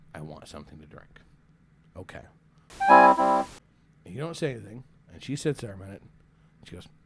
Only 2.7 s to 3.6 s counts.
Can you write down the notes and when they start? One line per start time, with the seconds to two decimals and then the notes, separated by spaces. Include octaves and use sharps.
2.81 G5
2.88 G3 C4 E4 G#5
3.17 G3 C4 E4